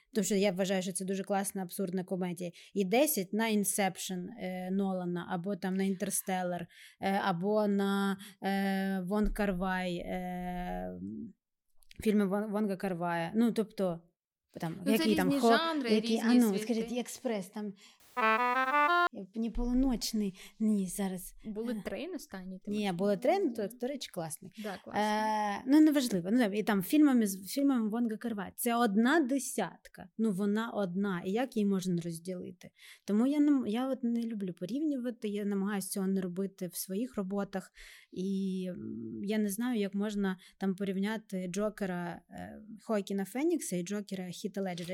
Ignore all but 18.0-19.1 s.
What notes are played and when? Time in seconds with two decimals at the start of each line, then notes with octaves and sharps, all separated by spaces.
18.17 B3
18.21 A3
18.38 B3
18.55 C4
18.66 C4
18.72 D4
18.88 F4